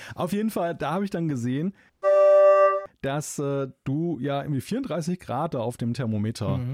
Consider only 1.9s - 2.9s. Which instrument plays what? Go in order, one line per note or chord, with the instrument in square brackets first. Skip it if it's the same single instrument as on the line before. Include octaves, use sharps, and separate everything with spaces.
[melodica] G4 [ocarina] D5